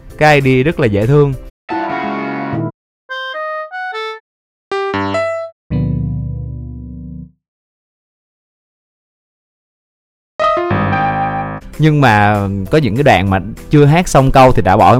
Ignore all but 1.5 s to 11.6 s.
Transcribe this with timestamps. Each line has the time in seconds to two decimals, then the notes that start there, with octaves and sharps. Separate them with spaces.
1.70 G2 E4 F4 F#5 A5
1.90 C#3 F#4 F5
2.04 G#3
2.53 A#2 D#3 E4
3.10 C5
3.34 D#5
3.72 F#5
3.93 A4
4.71 G4
4.94 G2
5.14 E5
5.70 C#2 A#2 D3 F3 B3
10.40 D#5 E5 D#6
10.57 F4
10.70 G#1 G2
10.92 G5